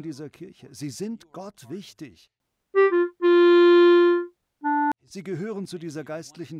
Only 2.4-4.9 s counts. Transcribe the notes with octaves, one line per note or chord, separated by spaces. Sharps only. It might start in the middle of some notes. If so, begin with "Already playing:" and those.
G4
F4
F4
D4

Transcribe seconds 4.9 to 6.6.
Sie gehören zu dieser geistlichen